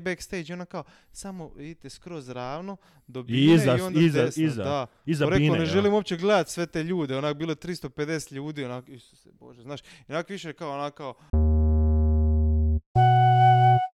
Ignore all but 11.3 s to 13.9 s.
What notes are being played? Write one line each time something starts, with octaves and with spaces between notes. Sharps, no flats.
D#2
B2 F#5